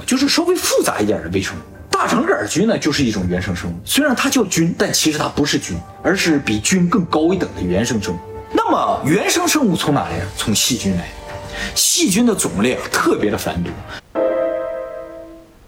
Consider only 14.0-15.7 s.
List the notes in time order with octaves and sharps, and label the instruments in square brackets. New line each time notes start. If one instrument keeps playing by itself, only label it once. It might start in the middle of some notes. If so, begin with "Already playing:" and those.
[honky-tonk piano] E4 A#4 C5 D#5 E5